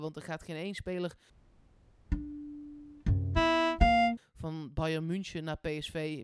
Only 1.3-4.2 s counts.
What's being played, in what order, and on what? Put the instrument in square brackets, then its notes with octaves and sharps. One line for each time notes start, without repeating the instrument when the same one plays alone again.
[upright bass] D4
F#2 C3
[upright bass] B3 [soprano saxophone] E4
[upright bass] A#3 [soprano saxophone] F5